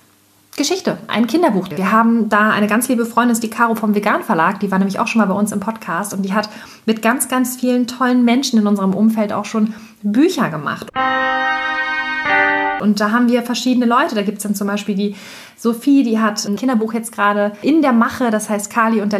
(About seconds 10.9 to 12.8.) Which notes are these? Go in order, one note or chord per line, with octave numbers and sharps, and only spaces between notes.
C4 D#4
D4 G4